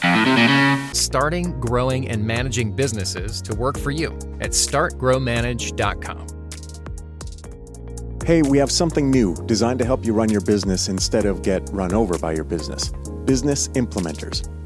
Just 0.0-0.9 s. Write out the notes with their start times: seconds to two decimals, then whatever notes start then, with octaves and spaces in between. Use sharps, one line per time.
0.04 F2
0.15 A2
0.26 C3
0.37 A#2
0.48 C#3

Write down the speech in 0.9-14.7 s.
starting, growing, and managing businesses to work for you at startgrowmanage.com. Hey, we have something new designed to help you run your business instead of get run over by your business Business Implementers.